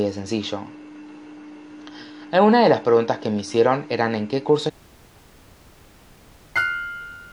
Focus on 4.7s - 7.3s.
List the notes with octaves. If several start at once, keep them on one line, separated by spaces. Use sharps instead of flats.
F6 F#6 C7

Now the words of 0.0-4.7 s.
de sencillo. Algunas de las preguntas que me hicieron eran en qué curso